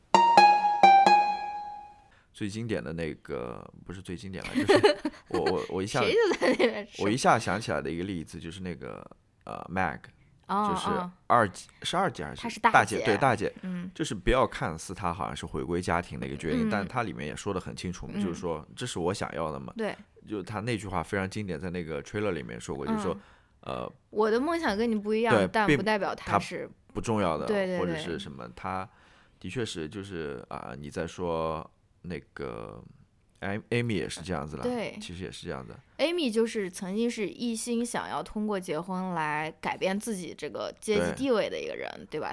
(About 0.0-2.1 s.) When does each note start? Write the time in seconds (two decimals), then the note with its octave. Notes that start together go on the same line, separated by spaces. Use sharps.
0.14 A#5
0.37 G#5
0.83 G5
1.06 G#5